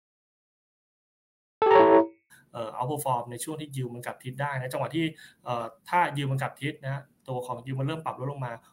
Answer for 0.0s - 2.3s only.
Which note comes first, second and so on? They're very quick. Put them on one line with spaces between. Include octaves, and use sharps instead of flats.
A4 G4 A#5 C#5 E4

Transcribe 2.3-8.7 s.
เอ่อ outperform ในช่วงที่ยิวมันกลับทิศได้นะจังหวะที่ เอ่อถ้ายิวมันกลับทิศนะตัวของยิวมันเริ่มปรับลดลงมา